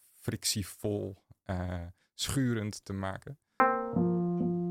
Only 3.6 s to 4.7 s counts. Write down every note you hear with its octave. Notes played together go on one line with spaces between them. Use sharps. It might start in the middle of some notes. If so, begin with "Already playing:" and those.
Already playing: A#3 C4
F3
F3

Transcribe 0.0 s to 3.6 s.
frictievol, eh, schurend te maken.